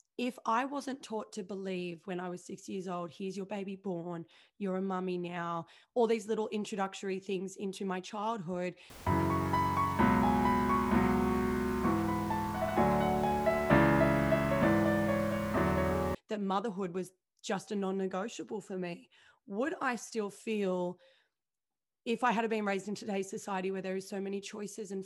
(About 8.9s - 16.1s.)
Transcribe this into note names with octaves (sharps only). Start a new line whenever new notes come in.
F#2 C#3 E3 B5
C#6
B5
C#6
C#2 B2 F#3 B5
G#5
B5
C#6
C#2 B2 F#3
G#2 E3 C#6
B5
A5
F#5
E5
F#5
D2 D3 F#3 G#5
F#5
G#5
E5
C#2 C#3 E3 D5
E5
E5
C#5
G#2 E3 D5
D5
C#5
C#5
E2 D3 F#3 D5
C#5
G#4